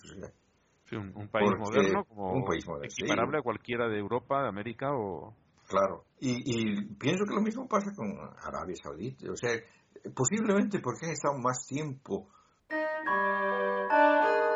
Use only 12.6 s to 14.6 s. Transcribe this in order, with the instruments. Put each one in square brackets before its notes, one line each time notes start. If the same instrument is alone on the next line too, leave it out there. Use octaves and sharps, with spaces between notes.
[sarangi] D#4 [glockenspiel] A#6
[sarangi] G3 [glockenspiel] B5 C#6 G#6
[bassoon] B3
[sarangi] D4 [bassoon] D#4 [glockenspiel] A5 F#6 A6
[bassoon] D#3 [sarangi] G#4